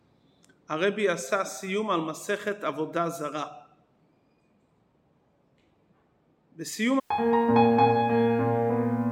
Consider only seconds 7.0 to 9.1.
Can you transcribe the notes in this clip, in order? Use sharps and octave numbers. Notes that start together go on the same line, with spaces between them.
G#5
A#3
A#5
A#2
G#5
A#2 G#5
A#3
A#2
B3